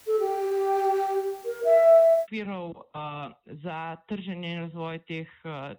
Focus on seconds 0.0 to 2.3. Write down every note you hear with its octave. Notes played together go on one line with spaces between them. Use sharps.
A4
G4
A#4
E5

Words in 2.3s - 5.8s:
virov uh, za trženje in razvoj teh, uh,